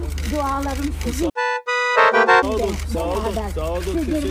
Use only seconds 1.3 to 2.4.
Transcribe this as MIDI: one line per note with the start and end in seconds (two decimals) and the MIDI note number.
1.37 1.56 71
1.37 1.56 81
1.67 1.95 71
1.67 1.95 83
1.67 1.95 87
1.96 2.08 69
1.96 2.08 70
1.96 2.08 72
1.96 2.08 73
1.96 2.08 75
1.96 2.08 76
2.13 2.23 57
2.13 2.23 58
2.13 2.23 67
2.13 2.23 71
2.13 2.23 79
2.28 2.39 66
2.28 2.39 70
2.28 2.39 72
2.28 2.39 81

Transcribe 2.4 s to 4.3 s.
Sağ olun, sağ olun, sağ olun, Siz bir teşekkür ederim.